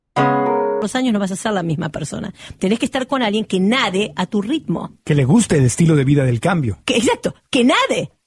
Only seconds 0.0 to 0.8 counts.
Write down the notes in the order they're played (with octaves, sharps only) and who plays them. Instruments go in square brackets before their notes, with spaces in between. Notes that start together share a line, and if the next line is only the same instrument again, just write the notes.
[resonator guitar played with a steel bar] C#3 G#3 C#4 G#4 [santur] B3
[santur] A#4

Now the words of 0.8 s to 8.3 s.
los años no vas a ser la misma persona. Tenés que estar con alguien que nade a tu ritmo. Que le guste el estilo de vida del cambio. Que, exacto, que nade.